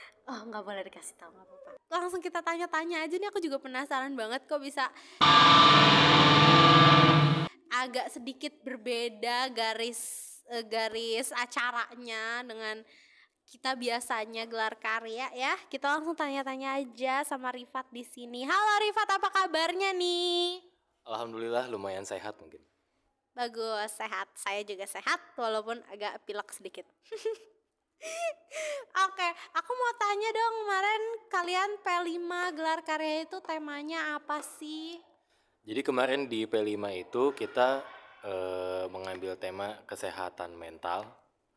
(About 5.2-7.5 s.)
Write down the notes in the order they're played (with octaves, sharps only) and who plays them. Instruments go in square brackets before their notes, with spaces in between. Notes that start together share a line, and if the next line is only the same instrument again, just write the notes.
[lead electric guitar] D3 E3